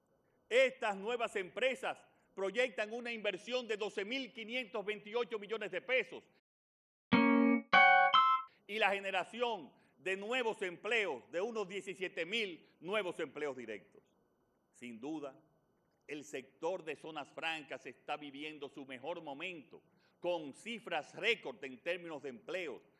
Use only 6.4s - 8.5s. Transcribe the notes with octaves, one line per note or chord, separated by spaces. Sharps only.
A#3 C#4
C#5 F#5 G5
C6 E6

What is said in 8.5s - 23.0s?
y la generación de nuevos empleos, de unos 17.000 nuevos empleos directos. Sin duda, el sector de zonas francas está viviendo su mejor momento, con cifras récord en términos de empleos,